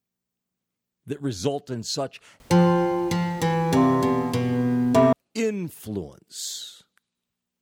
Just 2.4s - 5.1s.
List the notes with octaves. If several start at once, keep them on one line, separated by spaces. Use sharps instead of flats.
F3 C5 G5 C6
F3
E3
C3 G4 D5 F5 C6
B2
B2
C3 A4 E5 B5 D6